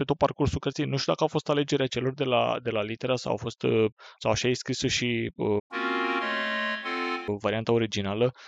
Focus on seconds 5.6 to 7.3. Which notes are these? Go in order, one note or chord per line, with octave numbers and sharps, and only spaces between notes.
A#3 C4 C#4 F4 F#4 A#4
A3 C#5 D#5 C6 F6
C4 F4 A4 F#5 G#5 C6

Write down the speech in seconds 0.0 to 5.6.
tot parcursul cărții. Nu știu dacă a fost alegerea celor de la, de la litera sau a fost, uh, sau așa e scrisă și uh,